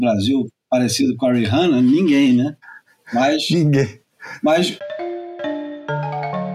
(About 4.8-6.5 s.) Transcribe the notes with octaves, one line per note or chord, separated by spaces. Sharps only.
D5
D#5
F4 F5
D5
D4 D#5
D3 D5
G#5
F#5
F5
F#3 D#5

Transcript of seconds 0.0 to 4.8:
Brasil parecido com a Rihanna? Ninguém, né? Mas, Ninguém. Mas